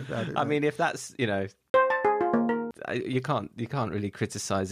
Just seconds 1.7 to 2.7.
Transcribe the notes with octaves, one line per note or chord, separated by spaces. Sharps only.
C5
A5
G#4
F4
A#3
A#4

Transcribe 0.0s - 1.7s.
about it. I mate. mean, if that's you know,